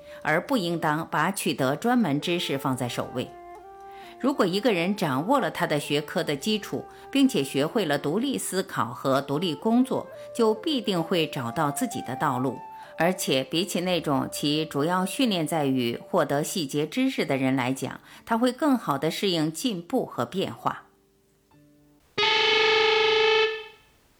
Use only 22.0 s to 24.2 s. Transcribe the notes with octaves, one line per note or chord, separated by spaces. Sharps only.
G#4 A4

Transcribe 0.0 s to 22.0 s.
而不应当把取得专门知识放在首位。如果一个人掌握了他的学科的基础，并且学会了独立思考和独立工作，就必定会找到自己的道路。而且，比起那种其主要训练在于获得细节知识的人来讲，他会更好地适应进步和变化。